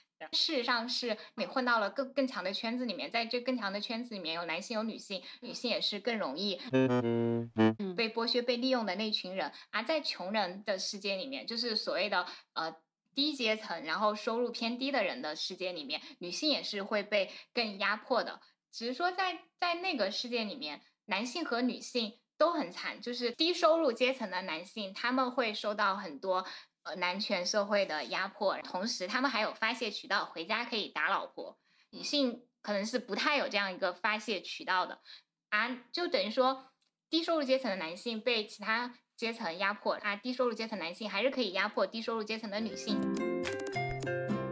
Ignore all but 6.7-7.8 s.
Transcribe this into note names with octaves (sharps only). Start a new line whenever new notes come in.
C3
B2
A#2
A2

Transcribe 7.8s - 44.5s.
被剥削被利用的那群人。而在穷人的世界里面，就是所谓的呃低阶层，然后收入偏低的人的世界里面，女性也是会被更压迫的。只是说在在那个世界里面，男性和女性。都很惨，就是低收入阶层的男性，他们会受到很多呃男权社会的压迫，同时他们还有发泄渠道，回家可以打老婆。女性可能是不太有这样一个发泄渠道的啊，就等于说低收入阶层的男性被其他阶层压迫啊，低收入阶层男性还是可以压迫低收入阶层的女性。